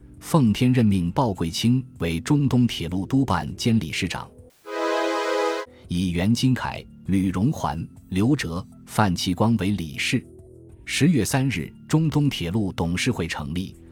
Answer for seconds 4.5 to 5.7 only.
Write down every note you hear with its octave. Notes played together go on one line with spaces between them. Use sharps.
E4 G#4 B4 C5 D#5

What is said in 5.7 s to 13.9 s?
以袁金凯、吕荣桓、刘哲、范其光为理事。十月三日，中东铁路董事会成立，